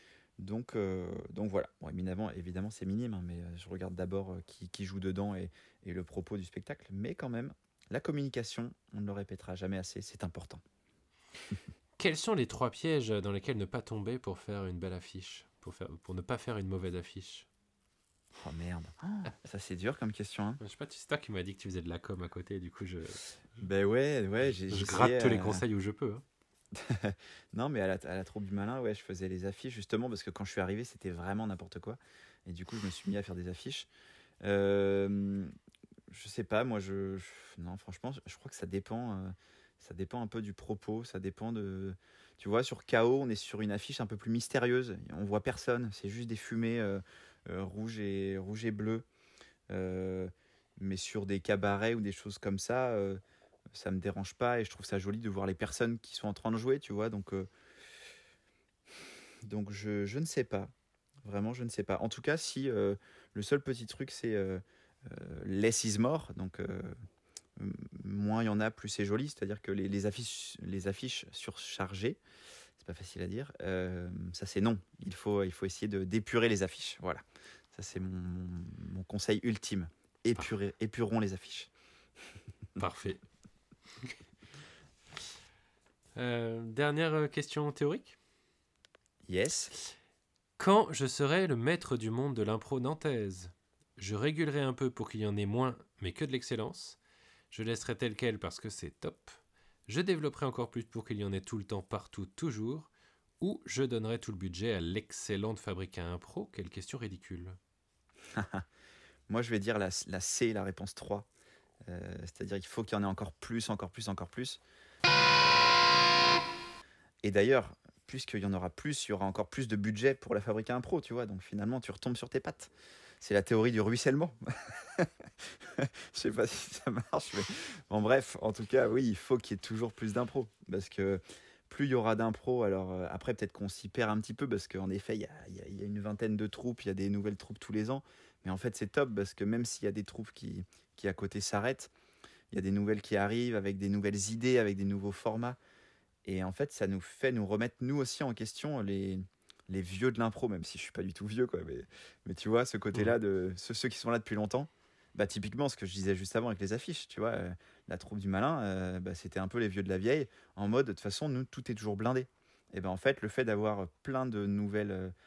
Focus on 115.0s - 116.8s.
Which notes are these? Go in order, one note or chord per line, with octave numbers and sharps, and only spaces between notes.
F4 B4